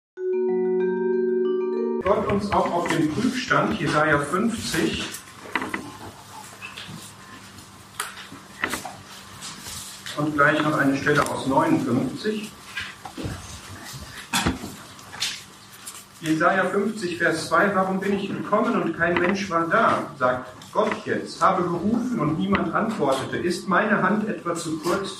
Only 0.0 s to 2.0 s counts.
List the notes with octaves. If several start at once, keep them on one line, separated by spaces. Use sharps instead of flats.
F#4
A#3
F#3
F#4
A#3 G4
F#4
A#3
F#4
D4
A#3
A4
A#3 A#4